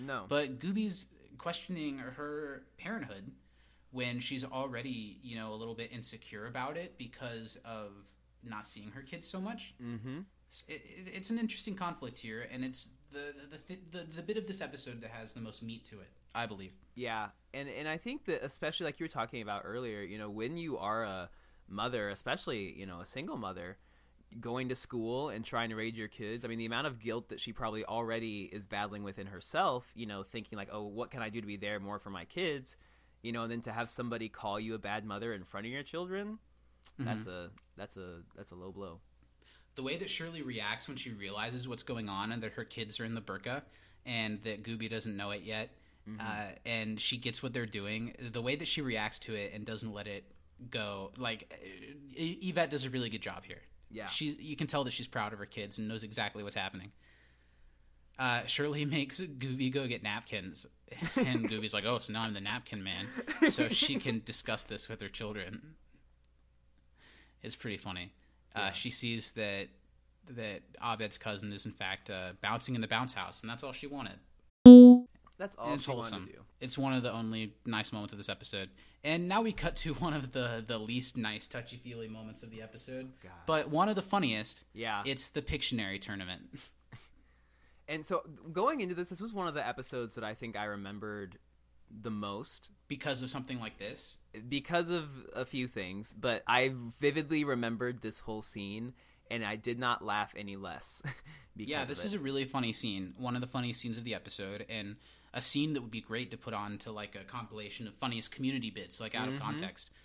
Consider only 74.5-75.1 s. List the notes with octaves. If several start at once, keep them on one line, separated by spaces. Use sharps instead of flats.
B3